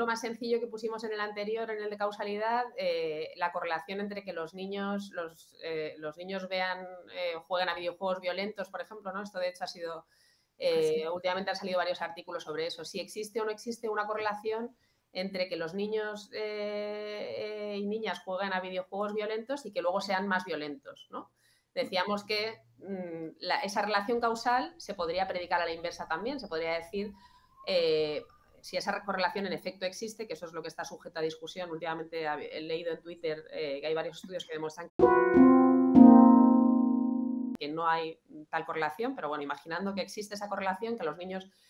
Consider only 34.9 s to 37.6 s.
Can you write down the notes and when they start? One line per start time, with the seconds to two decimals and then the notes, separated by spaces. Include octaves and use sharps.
34.99 F4 F#4 B4
35.34 C4 F4
35.95 A#3 C4 D#4